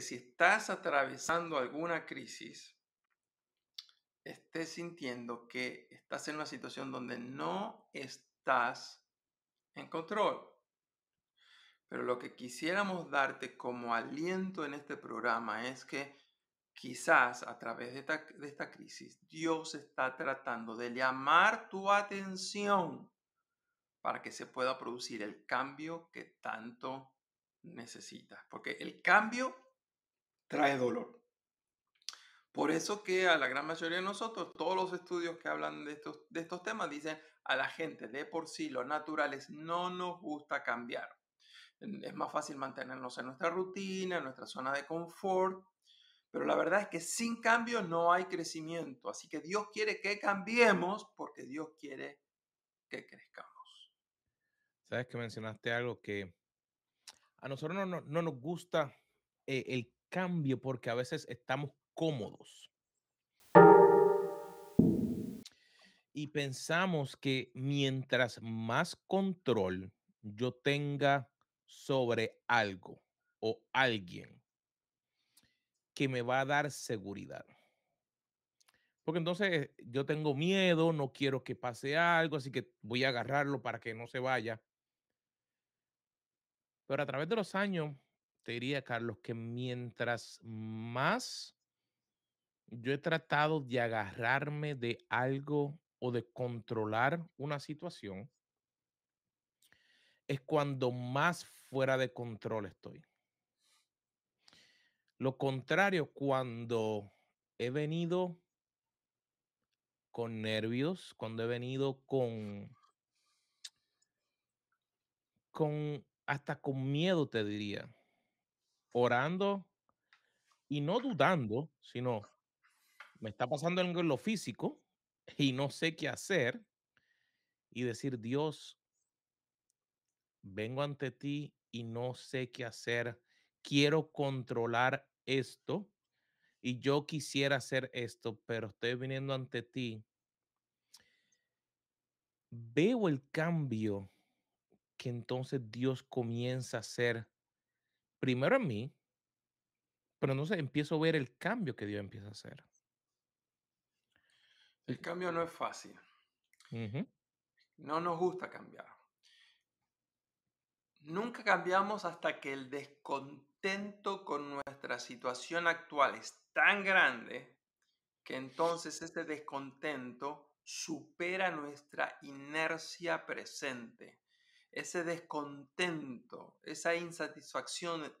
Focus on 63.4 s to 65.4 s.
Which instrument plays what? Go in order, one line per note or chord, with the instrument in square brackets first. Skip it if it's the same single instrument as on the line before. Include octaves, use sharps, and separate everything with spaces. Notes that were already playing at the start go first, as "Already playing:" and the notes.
[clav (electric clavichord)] G4 G#4 A#4 D5 A5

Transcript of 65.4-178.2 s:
Y pensamos que mientras más control yo tenga sobre algo o alguien que me va a dar seguridad. Porque entonces yo tengo miedo, no quiero que pase algo, así que voy a agarrarlo para que no se vaya. Pero a través de los años, te diría, Carlos, que mientras más yo he tratado de agarrarme de algo o de controlar una situación, es cuando más fuera de control estoy. Lo contrario, cuando he venido con nervios, cuando he venido con, con, hasta con miedo, te diría, orando y no dudando, sino me está pasando algo en lo físico y no sé qué hacer y decir, Dios, vengo ante ti y no sé qué hacer, quiero controlar esto y yo quisiera hacer esto, pero estoy viniendo ante ti. Veo el cambio que entonces Dios comienza a hacer primero en mí, pero entonces empiezo a ver el cambio que Dios empieza a hacer. El cambio no es fácil. No nos gusta cambiar. Nunca cambiamos hasta que el descontento con nuestra situación actual es tan grande que entonces ese descontento supera nuestra inercia presente. Ese descontento, esa insatisfacción